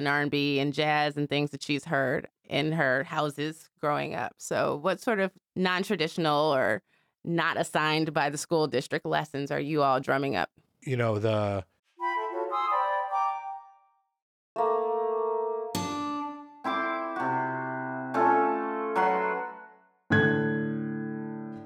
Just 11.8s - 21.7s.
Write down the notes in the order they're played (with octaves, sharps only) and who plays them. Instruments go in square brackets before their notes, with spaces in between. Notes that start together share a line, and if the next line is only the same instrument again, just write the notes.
[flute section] F4 G5 B5
A4 E5
F4 F#4 A4 C#5
G#5 C6 D#6 E6
C5 D5 G5 B5
G5 A#5 D6
[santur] A3 A#3
[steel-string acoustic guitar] D4
[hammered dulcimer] C4 E4 C6 D6
C3 F#4
A3 C#4 F4 A4
F#3 B4 F#5 C6
[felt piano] A2 D3 F#6 G#6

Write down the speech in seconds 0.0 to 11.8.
and R and B and jazz and things that she's heard in her houses growing up. So, what sort of non traditional or not assigned by the school district lessons are you all drumming up? You know, the